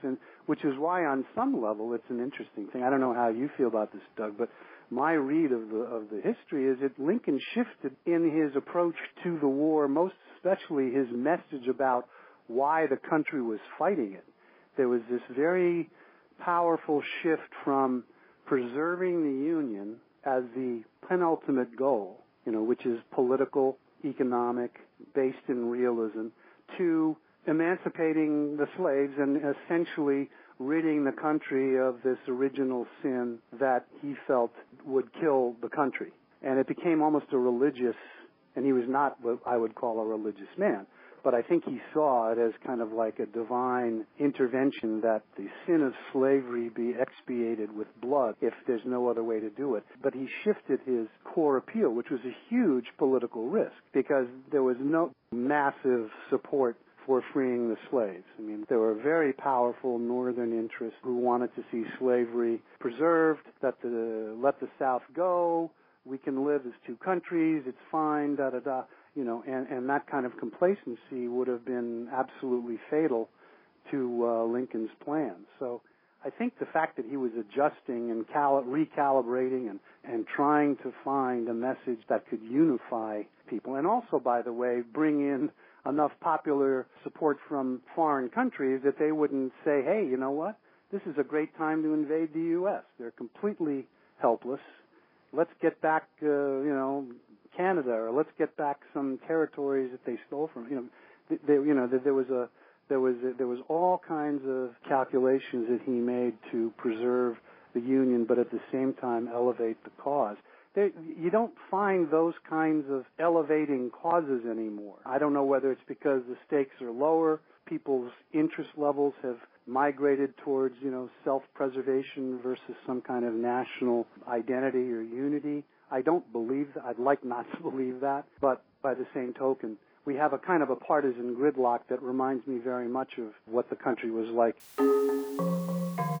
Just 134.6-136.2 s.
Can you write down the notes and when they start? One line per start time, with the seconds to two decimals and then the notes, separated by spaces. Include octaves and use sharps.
134.78 C#4 G#4
135.09 C#4
135.39 F3
135.69 F3
135.98 D#3 F5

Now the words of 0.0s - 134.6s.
And which is why on some level it's an interesting thing. I don't know how you feel about this, Doug, but my read of the of the history is that Lincoln shifted in his approach to the war, most especially his message about why the country was fighting it. There was this very powerful shift from preserving the Union as the penultimate goal, you know, which is political, economic, based in realism, to emancipating the slaves and essentially ridding the country of this original sin that he felt would kill the country. And it became almost a religious, and he was not what I would call a religious man but I think he saw it as kind of like a divine intervention that the sin of slavery be expiated with blood if there's no other way to do it. But he shifted his core appeal, which was a huge political risk because there was no massive support for freeing the slaves. I mean, there were very powerful northern interests who wanted to see slavery preserved, that the, let the South go, we can live as two countries, it's fine, da da da you know, and, and that kind of complacency would have been absolutely fatal to uh, Lincoln's plans. So I think the fact that he was adjusting and cal- recalibrating and, and trying to find a message that could unify people, and also, by the way, bring in enough popular support from foreign countries that they wouldn't say, hey, you know what? This is a great time to invade the U.S. They're completely helpless. Let's get back, uh, you know, Canada, or let's get back some territories that they stole from. You know, they, you know, there was a there was a, there was all kinds of calculations that he made to preserve the union, but at the same time elevate the cause. There, you don't find those kinds of elevating causes anymore. I don't know whether it's because the stakes are lower, people's interest levels have migrated towards, you know, self-preservation versus some kind of national identity or unity. I don't believe that. I'd like not to believe that, but by the same token, we have a kind of a partisan gridlock that reminds me very much of what the country was like